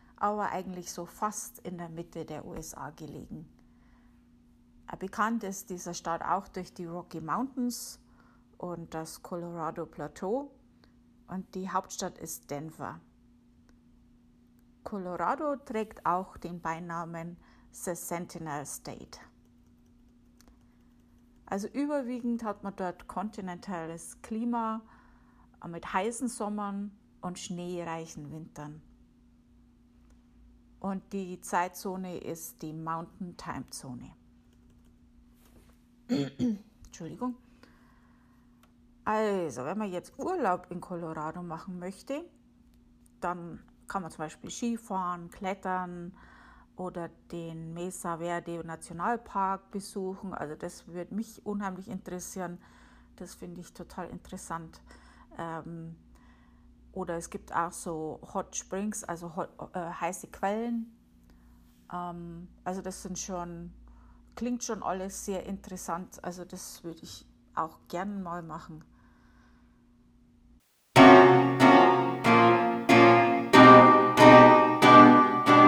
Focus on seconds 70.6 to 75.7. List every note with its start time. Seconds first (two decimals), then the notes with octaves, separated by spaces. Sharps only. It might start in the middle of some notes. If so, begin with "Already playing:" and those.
70.96 C3 F3 A#3 C#4 F#4
71.60 C3 F3 A#3 C#4 F#4
72.24 A#2 F3 A#3 C#4 F4
72.89 A#2 F3 A#3 C#4 F4
73.53 B2 G#3 C4 D#4 G4
74.17 B2 G#3 C4 D#4 G4
74.82 B2 G#3 B3 D4 G4
75.46 B2 G#3 B3 D4 G4